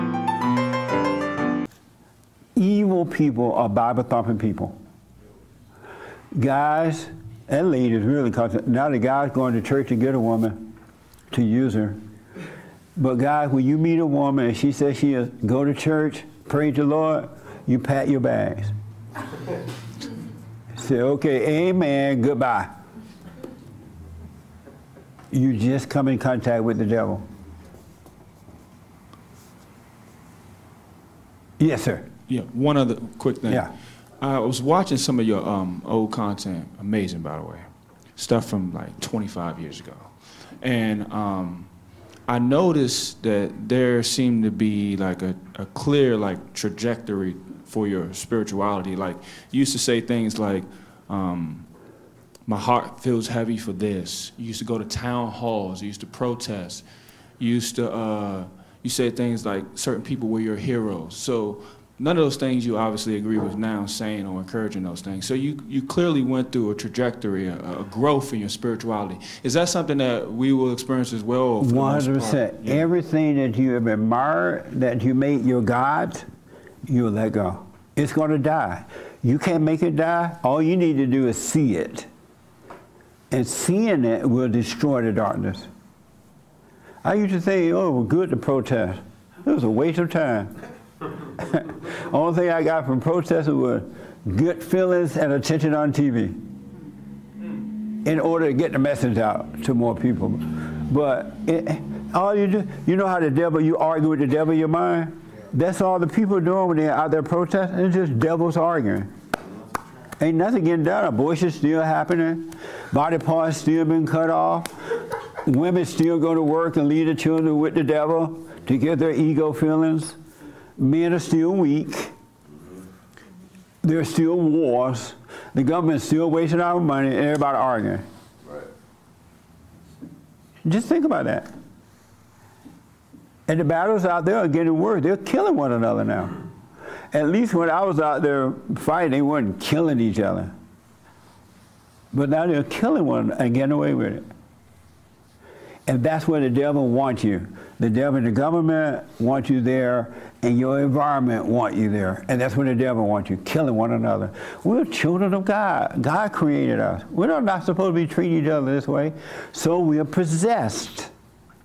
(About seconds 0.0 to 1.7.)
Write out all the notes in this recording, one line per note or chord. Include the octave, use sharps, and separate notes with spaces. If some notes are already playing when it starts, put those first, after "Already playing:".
Already playing: A2 F3 B3
G5
A5
B2 B3 B5
C5
C5
F2 D3 G3 B4
C5
D5
D2 D3 F3 B3 D5